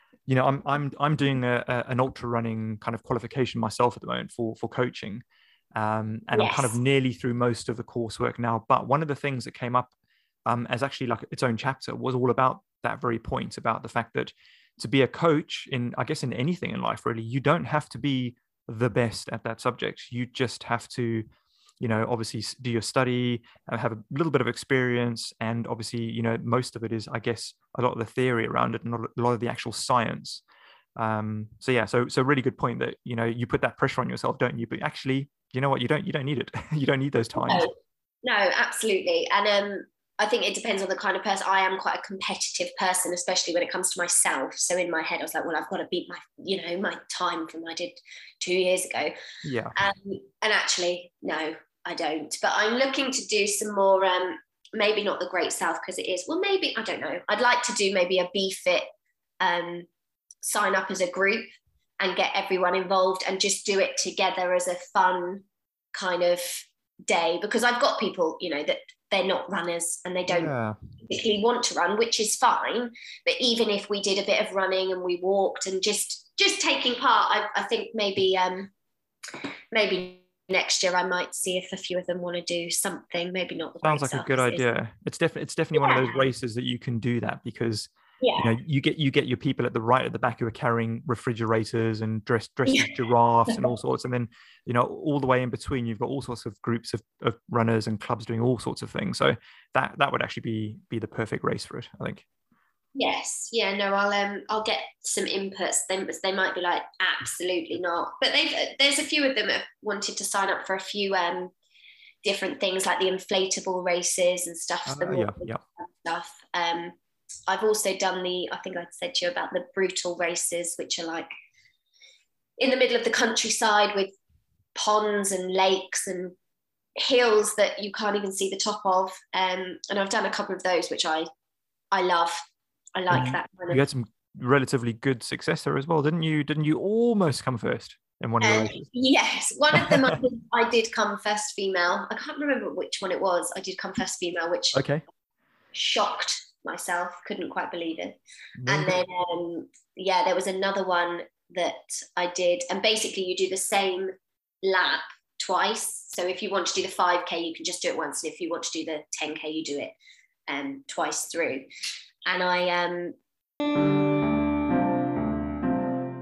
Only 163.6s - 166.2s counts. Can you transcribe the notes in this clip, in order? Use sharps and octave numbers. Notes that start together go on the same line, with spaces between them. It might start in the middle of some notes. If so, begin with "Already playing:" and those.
Already playing: D4
D3 G3
D2
C3 F3 C4
D2
C3 F3 C4